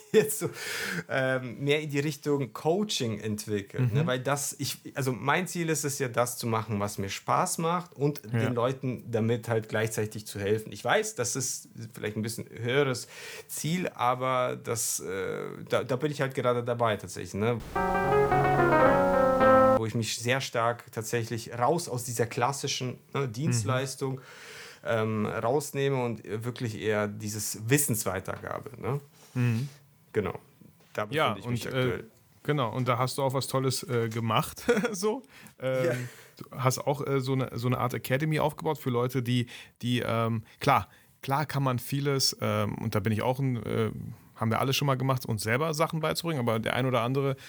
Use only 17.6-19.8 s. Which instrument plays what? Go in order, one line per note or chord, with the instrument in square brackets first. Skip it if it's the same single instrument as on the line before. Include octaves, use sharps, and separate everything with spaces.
[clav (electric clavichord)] F#3 G4
G4
C#3
G#4
C#3 F#4
F#4
B3 F4
D#4
C4
F#3 C#4
C4
A2 C4